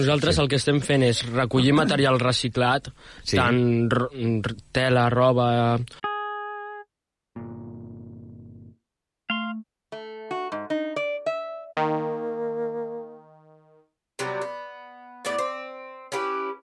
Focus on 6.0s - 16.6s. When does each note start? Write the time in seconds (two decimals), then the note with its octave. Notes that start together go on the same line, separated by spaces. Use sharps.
6.04 G#4
7.36 G1 A#2
9.30 A3 F5 C6
9.92 A3
10.31 F#4
10.52 G#2
10.70 D#4
10.96 D5
11.26 E5
11.77 D#3 A#3
14.19 C3 F#3 G3 B3
14.42 B3
15.25 A2 A3 B3 D5
15.38 C4
16.12 C#4 E4 G4 B4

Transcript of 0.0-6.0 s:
Nosaltres el que estem fent és recollir material reciclat, Sí. sí. tant tela, roba